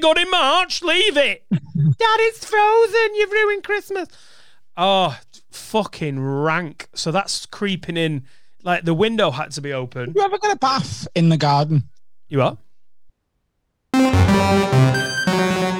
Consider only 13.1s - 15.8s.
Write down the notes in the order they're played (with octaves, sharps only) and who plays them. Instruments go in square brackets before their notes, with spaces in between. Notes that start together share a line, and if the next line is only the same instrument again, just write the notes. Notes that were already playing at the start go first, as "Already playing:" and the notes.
[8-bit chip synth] C4
F#2
G3
C3
G6
F#3